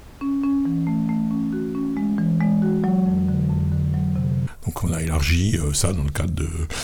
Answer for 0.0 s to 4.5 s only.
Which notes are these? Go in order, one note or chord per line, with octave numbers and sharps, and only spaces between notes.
C#4
C#4
E3
A3
A3
C#4
F#4
C#4
G#3
E3
G#3
F#4
F#3
F2
D3
F2
D3
F#3
C3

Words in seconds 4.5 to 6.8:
Donc on a élargi euh, ça dans le cadre de